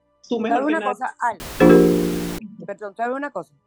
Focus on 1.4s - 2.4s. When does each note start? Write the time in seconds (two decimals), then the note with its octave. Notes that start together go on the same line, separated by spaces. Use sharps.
1.60 F3 A#3 D4 F4 G#4 C5
1.69 G4 A#4